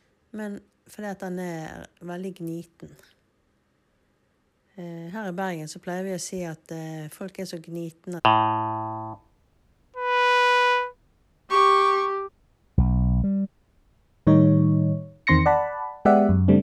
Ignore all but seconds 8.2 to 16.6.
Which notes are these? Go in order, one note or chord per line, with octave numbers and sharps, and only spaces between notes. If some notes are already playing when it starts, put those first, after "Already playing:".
A2
B4
G4 C#6
B1
G3
A2 D#3 G3 D#4 C#5
E2 D#3 C4 C6 A#6 C#7
D5 F#5 A5 B5
G#3 B3 G4 D5 E5 F#5
F#2
C#3 G3 A3 C4 D4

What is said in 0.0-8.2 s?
men fordi at han er veldig gniten. Eh, her i Bergen så pleier vi å si at eh, folk er så gnitne